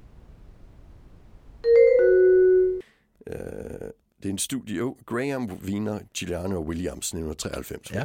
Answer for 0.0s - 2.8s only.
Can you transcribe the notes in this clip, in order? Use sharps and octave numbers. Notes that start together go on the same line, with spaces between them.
A#4
C5
B4
F#4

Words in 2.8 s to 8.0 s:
Øh, det er en studie, jo, Graham, Wiener, Giuliano Williams, 1993, hvor Ja.